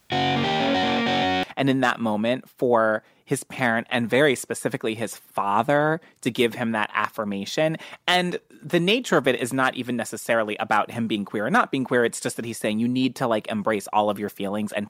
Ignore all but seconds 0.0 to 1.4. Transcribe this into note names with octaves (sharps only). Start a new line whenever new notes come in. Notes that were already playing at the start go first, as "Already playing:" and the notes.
C#3 F#4
A#3
G4
C#4
F#4
A#3
C#4 F#4